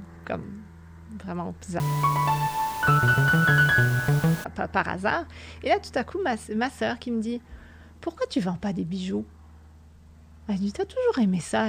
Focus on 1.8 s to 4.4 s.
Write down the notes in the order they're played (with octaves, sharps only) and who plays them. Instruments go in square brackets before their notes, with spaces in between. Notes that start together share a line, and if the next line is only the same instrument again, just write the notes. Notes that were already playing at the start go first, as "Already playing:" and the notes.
Already playing: [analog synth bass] D3 [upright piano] B5
[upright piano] C#6
B5
A5
F#6
[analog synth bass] D3 [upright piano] E6
[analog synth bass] B2
[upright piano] F#6
[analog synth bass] C#3
[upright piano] F#6
[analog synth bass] E3
[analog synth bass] D3 [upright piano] G#6
[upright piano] F#6
G#6
[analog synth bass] B2
D3
E3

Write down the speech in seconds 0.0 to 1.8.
comme vraiment